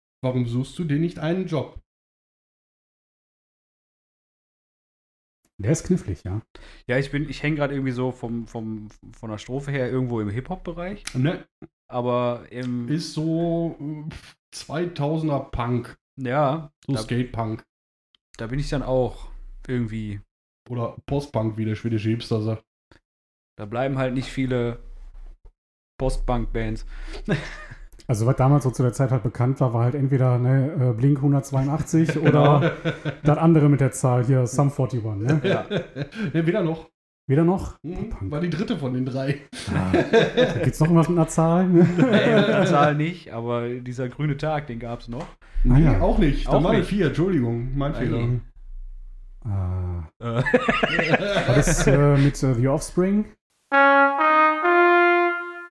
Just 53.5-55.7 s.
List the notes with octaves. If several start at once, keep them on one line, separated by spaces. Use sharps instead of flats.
C#4
D#4
F4